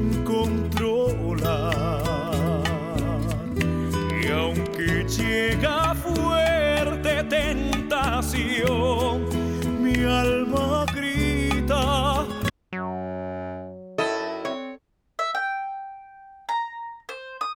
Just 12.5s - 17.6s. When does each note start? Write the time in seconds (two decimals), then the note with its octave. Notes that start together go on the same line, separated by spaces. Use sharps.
12.73 F#2 F#3
13.98 F#2 E4 A4 D#5
14.45 C4 C#5
15.19 E5
15.35 G5
16.49 A#5
17.09 C5
17.41 D#6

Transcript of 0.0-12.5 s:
controlar. Y aunque llega fuerte tentación, mi alma grita